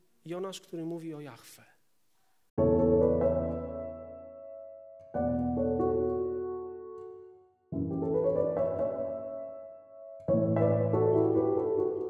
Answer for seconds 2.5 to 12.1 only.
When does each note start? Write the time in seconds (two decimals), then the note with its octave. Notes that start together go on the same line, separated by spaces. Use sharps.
2.58 E2 C#3 E3 A4 C#5
2.78 A4 C#5
3.00 B4 D5
3.21 C#5 E5
5.14 E2 B2 D5 F#5
5.57 A4 C#5
5.79 F#4 A4
7.72 F#2 E3
7.90 G4
8.02 A4
8.14 B4
8.24 C#5
8.36 B4 D5
8.57 C#5 E5
8.79 C#5 E5
10.28 A2 E3 C#5 E5
10.56 E5
10.60 B4 D5
10.93 F#4 A4
11.14 E4 G4
11.35 G4 B4
11.56 F#4 A4
11.78 F#4 A4